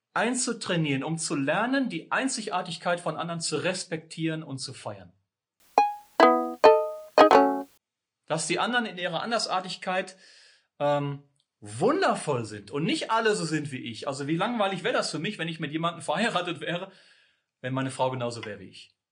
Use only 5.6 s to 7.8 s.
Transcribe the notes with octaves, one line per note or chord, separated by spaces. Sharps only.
G#5
B3 E4
A4 D#5
D#4 G#4 D#5
F#3 A3 C#4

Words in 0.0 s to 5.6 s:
einzutrainieren, um zu lernen, die Einzigartigkeit von anderen zu respektieren und zu feiern.